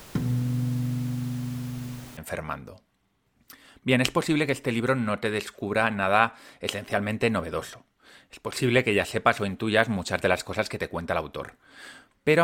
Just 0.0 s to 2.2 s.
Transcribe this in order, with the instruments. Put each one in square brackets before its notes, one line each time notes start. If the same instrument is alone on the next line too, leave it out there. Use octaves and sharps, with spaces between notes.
[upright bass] B2 D3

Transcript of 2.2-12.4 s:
enfermando. Bien, es posible que este libro no te descubra nada esencialmente novedoso. Es posible que ya sepas o intuyas muchas de las cosas que te cuenta el autor. Pero